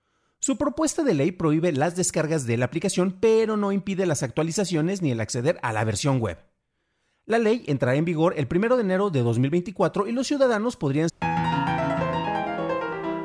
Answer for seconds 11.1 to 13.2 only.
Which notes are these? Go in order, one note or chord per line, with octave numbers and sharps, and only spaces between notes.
E2 G#5
E2
A#5
C#3
E2 G5
E5
C#3
E5
E2 C5
E3 A#5
G#3 G#5
G5
E3 F5
E3 C#5
C5
E3
A#4
E3 G4
G3 E4